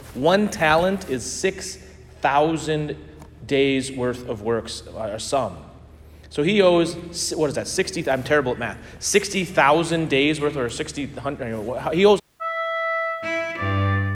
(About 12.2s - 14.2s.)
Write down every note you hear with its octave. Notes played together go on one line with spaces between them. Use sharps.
E5
E4
G2 D5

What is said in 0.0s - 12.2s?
One talent is 6,000 days worth of works, or sum. So he owes, what is that, 60, I'm terrible at math, 60,000 days worth or 60, he owes